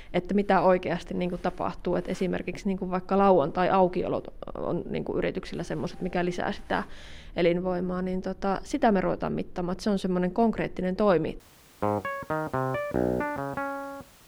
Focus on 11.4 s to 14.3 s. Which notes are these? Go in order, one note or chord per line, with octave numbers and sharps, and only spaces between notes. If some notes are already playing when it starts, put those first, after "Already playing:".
G#2
C#5
D#3
C3
D5
B1
D4
C#3
C#4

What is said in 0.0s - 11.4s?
että mitä oikeasti niin kuin tapahtuu. Et esimerkiksi niin kuin vaikka lauantai aukiolot on niin kuin yrityksillä semmoiset, mikä lisää sitä elinvoimaa, niin tota, sitä me ruvetaan mittaamaan. Se on semmoinen konkreettinen toimi.